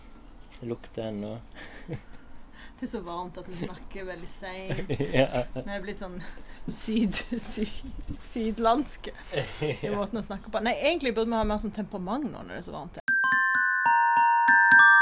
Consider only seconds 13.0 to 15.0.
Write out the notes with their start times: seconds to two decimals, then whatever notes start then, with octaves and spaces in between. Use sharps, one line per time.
13.08 G6
13.24 C6
13.32 A6
13.55 F#6
13.86 A#5
14.17 A#5
14.48 G6 A6
14.72 G6
14.79 D6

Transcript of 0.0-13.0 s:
Det lukter ennå. Det er så varmt at vi snakker veldig seint. ja. Vi er blitt sånn syd, syd, sydlandske i måten å snakke på. Nei, egentlig burde vi ha mer sånn temperament nå når det er så varmt.